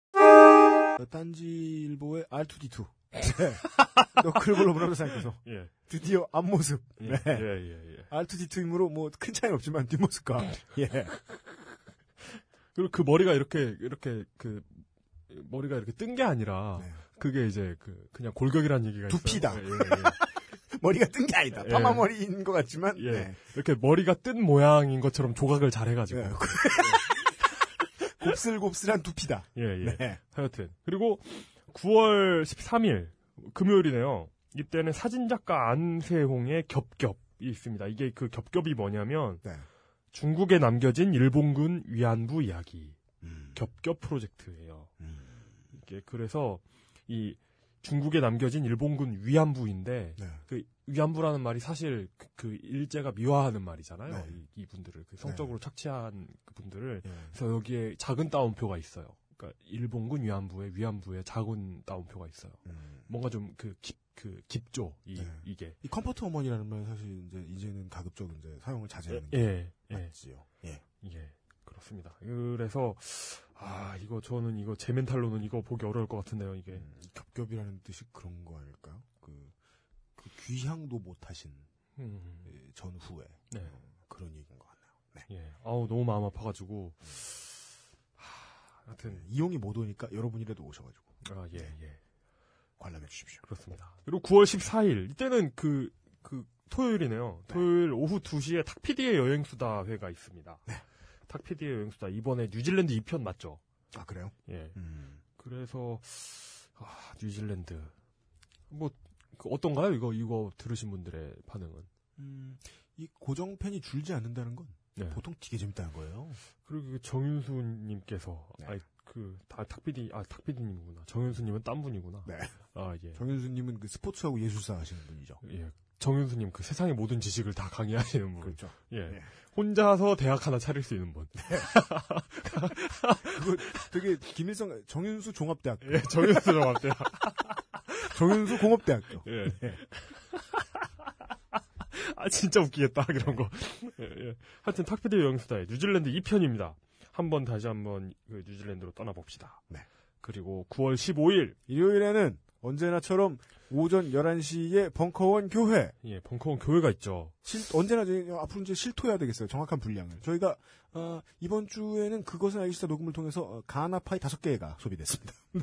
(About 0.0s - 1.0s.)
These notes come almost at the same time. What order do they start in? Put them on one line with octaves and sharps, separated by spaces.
G4 G#4 D#4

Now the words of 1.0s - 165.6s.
어, 딴지일보의 R2D2. 네. 너클볼로 문화도사님께서 예. 드디어 앞모습. 예, 네. 예, 예, 예. R2D2이므로 뭐 큰 차이는 없지만 뒷모습과 예. 그리고 그 머리가 이렇게, 이렇게, 그, 머리가 이렇게 뜬 게 아니라, 그게 이제 그, 그냥 골격이라는 얘기가 있어요. 두피다. 예, 예, 예. 머리가 뜬 게 아니다. 예. 파마 머리인 것 같지만 예. 네. 이렇게 머리가 뜬 모양인 것처럼 조각을 잘 해가지고. 예. 곱슬곱슬한 두피다. 예, 예. 네. 하여튼. 그리고 9월 13일, 금요일이네요. 이때는 사진작가 안세홍의 겹겹이 있습니다. 이게 그 겹겹이 뭐냐면, 네. 중국에 남겨진 일본군 위안부 이야기. 음. 겹겹 프로젝트예요. 이게 그래서 이 중국에 남겨진 일본군 위안부인데 네. 그 위안부라는 말이 사실 그, 그 일제가 미화하는 말이잖아요. 네. 이, 이분들을 그 성적으로 착취한 그 분들을 예. 그래서 여기에 작은 따옴표가 있어요. 그러니까 일본군 위안부의 위안부에 작은 따옴표가 있어요. 뭔가 좀그깊그 깊죠 이 네. 이게 이 comfort woman이라는 말 사실 이제 이제는 가급적 이제 사용을 자제하는 게 예, 예. 맞지요. 예. 예, 그렇습니다. 그래서 아 이거 저는 이거 제 멘탈로는 이거 보기 어려울 것 같은데요. 이게 음, 겹겹이라는 뜻이 그런 거 아닐까요? 그, 그 귀향도 못하신 음. 예, 전후에 네. 어, 그런 얘기인 것 같네요. 네. 예, 아우 너무 마음 아파가지고 하, 하여튼 이용이 못 오니까 여러분이라도 오셔가지고 아 예 예. 관람해 주십시오. 그렇습니다. 그리고 9월 14일 이때는 그그 토요일이네요. 토요일 오후 2시에 탁피디의 여행수다 회가 있습니다. 탁피디의 여행수다 이번에 뉴질랜드 2편 맞죠? 아 그래요? 예. 음. 그래서 아, 뉴질랜드 뭐 그 어떤가요? 이거 이거 들으신 분들의 반응은? 음, 이 고정 팬이 줄지 않는다는 건 네. 보통 되게 재밌다는 거예요. 그리고 그 정윤수님께서 네. 아이 그다 탁피디 아 탁피디님이구나. 정윤수님은 딴 분이구나. 네. 아 예. 정윤수님은 그 스포츠하고 예술사 하시는 분이죠. 예. 정윤수님 그 세상의 모든 지식을 다 강의하시는 분. 그렇죠. 예. 네. 혼자서 대학 하나 차릴 수 있는 분. 그거 되게 김일성 정윤수 종합대학교. 예, 정윤수 종합대학. 정윤수 공업대학교. 예. 아 진짜 웃기겠다 그런 거. 예, 예. 하여튼 탁피디 여행수다의 뉴질랜드 2편입니다. 한번 다시 한번 그 뉴질랜드로 떠나봅시다. 네. 그리고 9월 15일 일요일에는 언제나처럼 오전 11시에 벙커원 교회. 예, 벙커원 교회가 있죠. 실, 언제나 저희 앞으로 이제 실토해야 되겠어요. 정확한 분량을. 저희가 어, 이번 주에는 그것은 알기 싫다 녹음을 통해서 어, 가나 파이 다섯 개가 소비됐습니다.